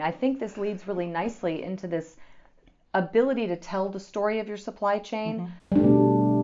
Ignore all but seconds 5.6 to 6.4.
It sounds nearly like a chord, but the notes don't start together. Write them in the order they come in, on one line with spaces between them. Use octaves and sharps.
G3 D4 A3 B2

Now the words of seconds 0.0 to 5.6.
I think this leads really nicely into this ability to tell the story of your supply chain, mm-hmm.